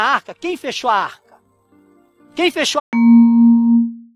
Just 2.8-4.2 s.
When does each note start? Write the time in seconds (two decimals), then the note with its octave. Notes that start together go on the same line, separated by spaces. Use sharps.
2.93 A#3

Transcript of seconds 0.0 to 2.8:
arca, quem fechou a arca? Quem fechou